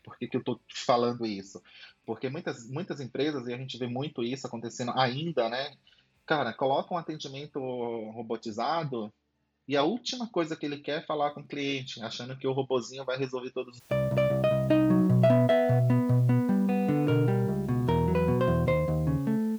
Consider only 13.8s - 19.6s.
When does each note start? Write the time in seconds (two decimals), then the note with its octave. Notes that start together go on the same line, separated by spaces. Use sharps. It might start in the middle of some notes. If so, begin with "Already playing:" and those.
13.91 C2 D5
14.11 C2
14.18 D5
14.30 C2
14.44 D#5
14.51 C2
14.70 D#4 D#5
14.90 F#3
15.10 B2
15.23 E5
15.30 B3
15.49 B3 E5
15.69 B2
15.90 B3
16.09 B2
16.29 B3
16.49 G3
16.69 B3
16.88 D3
17.08 B2 A#4
17.28 G3
17.48 C#2
17.68 B2
17.88 E2 A#4
18.08 F#3
18.15 B4
18.28 B2
18.41 C5
18.47 E2
18.67 D#2 C5
18.88 D#2
19.07 C#3
19.27 A3